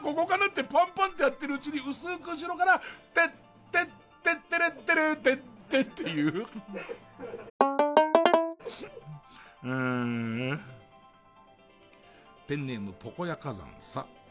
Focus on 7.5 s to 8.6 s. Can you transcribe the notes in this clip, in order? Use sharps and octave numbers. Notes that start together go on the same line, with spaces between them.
C#4
D4
D#4
E4
F4
E4